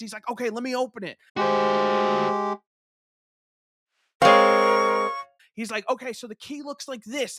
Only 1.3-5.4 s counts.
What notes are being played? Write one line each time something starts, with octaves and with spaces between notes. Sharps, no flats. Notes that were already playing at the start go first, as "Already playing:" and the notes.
G#3 F#4 G4 C5
G#3 C4 A#4 C#5 F5 C#6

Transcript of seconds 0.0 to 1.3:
He's like, okay, let me open it.